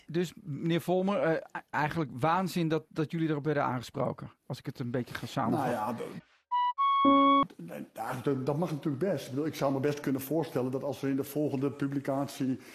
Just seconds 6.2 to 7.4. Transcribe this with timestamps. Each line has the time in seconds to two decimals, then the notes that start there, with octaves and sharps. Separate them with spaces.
6.52 B5
6.78 C#6
7.05 C#4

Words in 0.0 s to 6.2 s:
Dus meneer Volmer, eh, eigenlijk waanzin dat, dat jullie erop werden aangesproken. Als ik het een beetje ga Nou samenvatten.